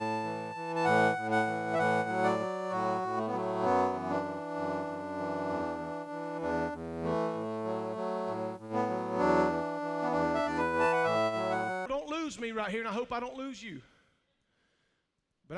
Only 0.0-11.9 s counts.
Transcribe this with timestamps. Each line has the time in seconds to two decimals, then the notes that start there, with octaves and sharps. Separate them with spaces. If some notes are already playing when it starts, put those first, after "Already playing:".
Already playing: A2 A5
0.24 E3
0.55 E3
0.76 A5
0.85 A2 F#5
1.16 A2
1.31 F#5
1.47 E3
1.73 E5
1.78 A2 F#5
2.09 F#3
2.24 D5
2.39 F#3
2.70 A2 F#4
3.02 A2
3.17 A3
3.27 B3
3.32 F#3 A3
3.63 F#2 B3
3.93 E3
4.09 D4
4.25 E3
4.56 F#2
4.87 F#2
5.18 E3
5.49 E2
5.80 E3
6.10 E3
6.41 E2 D4
6.72 E2
7.03 E3 A3
7.34 A2
7.64 F#3
7.96 F#3
8.27 A2
8.58 A2
8.73 B3
8.89 F#3
9.18 E2 D4
9.51 E3
9.81 E3
10.02 B3
10.12 E2 D4
10.35 E5
10.43 E2 D5
10.57 B4
10.73 E3
10.80 A5
10.92 F#5
11.04 A2 E5
11.35 F#3
11.51 F#5
11.66 F#3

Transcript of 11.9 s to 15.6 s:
don't lose me right here, and I hope I don't lose you. But